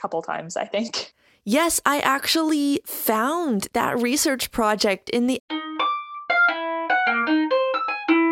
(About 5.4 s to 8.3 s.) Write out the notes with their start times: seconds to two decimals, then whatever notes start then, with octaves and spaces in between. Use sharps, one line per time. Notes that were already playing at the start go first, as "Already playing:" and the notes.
5.50 D#4
5.79 D6
6.30 F5
6.48 E4
6.90 F#5
7.07 A#3
7.27 D#4
7.51 C5
7.74 E6
7.88 G#5
8.08 E4